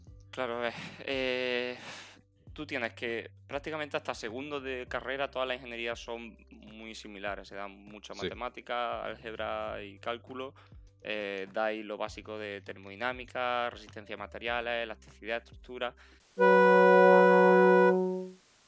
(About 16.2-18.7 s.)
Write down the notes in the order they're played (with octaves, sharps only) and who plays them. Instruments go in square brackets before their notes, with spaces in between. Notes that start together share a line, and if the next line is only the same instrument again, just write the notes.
[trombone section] F#3 [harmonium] B4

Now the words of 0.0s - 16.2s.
Claro, a ver, eh, tú tienes que prácticamente hasta segundo de carrera todas las ingenierías son muy similares, se dan mucha Sí. matemática, álgebra y cálculo, eh, dais lo básico de termodinámica, resistencia a materiales, elasticidad, estructura.